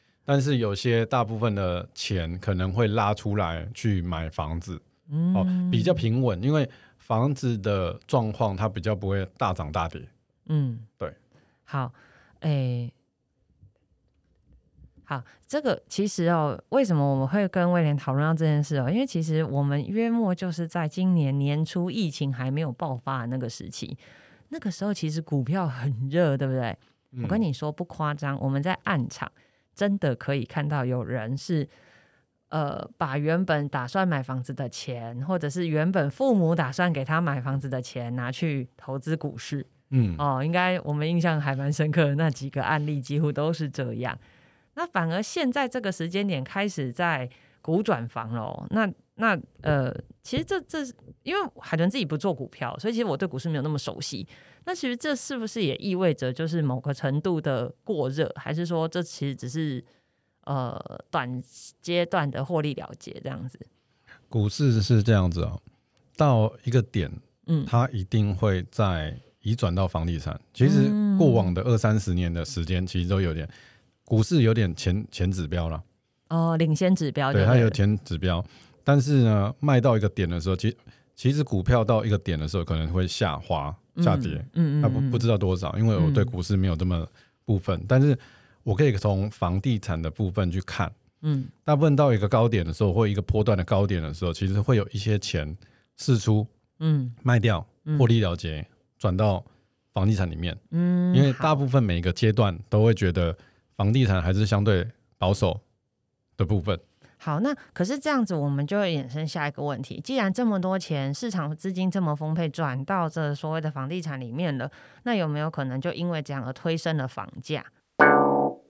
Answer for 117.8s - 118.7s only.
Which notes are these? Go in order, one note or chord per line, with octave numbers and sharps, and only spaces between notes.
C#2 D3 F#5